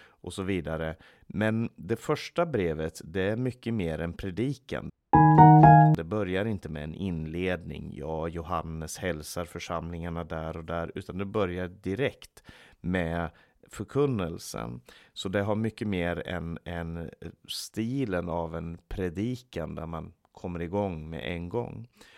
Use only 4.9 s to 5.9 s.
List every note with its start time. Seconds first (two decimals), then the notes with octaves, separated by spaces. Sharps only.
5.13 D#3 G#5 B5
5.38 D#3 F#5 A#5
5.63 D#3 F5 G#5